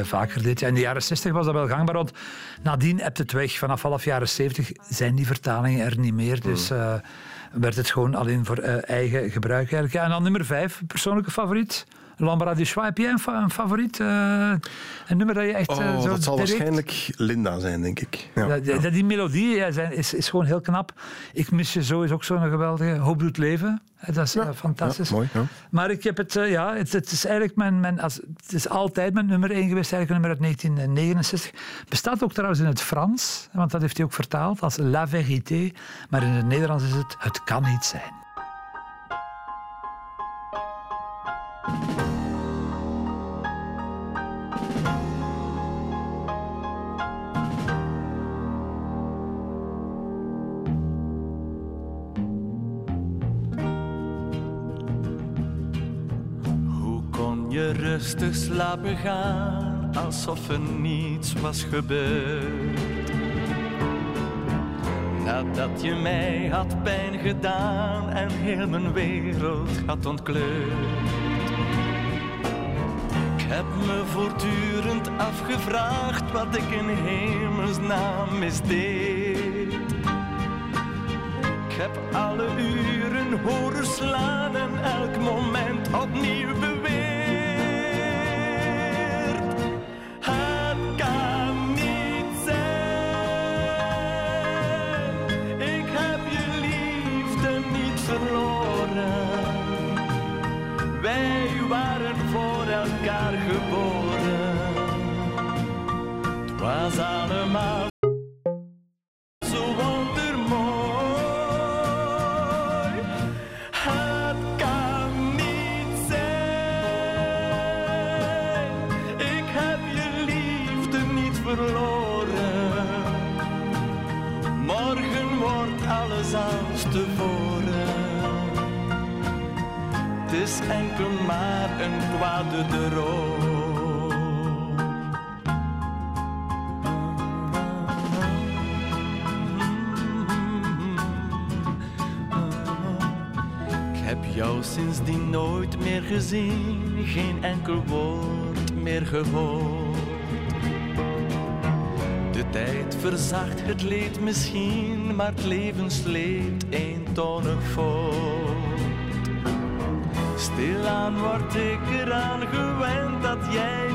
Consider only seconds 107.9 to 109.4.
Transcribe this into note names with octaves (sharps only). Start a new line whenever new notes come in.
C3 G#4
F3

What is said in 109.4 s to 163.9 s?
zo wondermooi. Het kan niet zijn. Ik heb je liefde niet verloren. Morgen wordt alles als tevoren. Het is enkel maar een kwade droom. Jou sindsdien nooit meer gezien, geen enkel woord meer gehoord. De tijd verzacht het leed misschien, maar het levensleed eentonig voort. Stilaan word ik eraan gewend dat jij